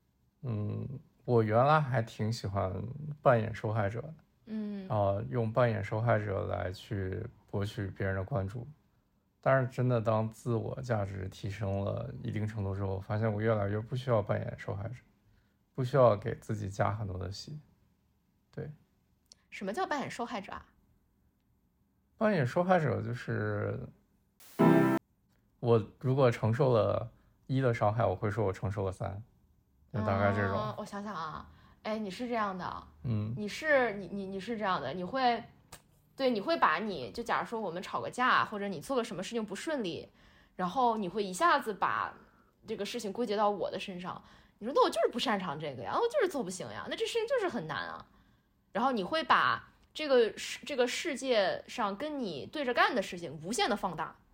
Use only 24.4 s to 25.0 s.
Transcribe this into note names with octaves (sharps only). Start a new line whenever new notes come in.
C3 E3 G3 E4